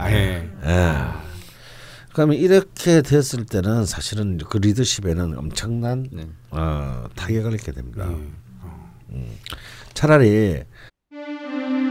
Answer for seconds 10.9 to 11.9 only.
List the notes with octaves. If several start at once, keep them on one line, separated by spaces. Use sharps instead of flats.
D4
C4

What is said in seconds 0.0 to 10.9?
아 예. 예. 그러면 이렇게 됐을 때는 사실은 그 리더십에는 엄청난 네. 어, 타격을 입게 됩니다. 예. 차라리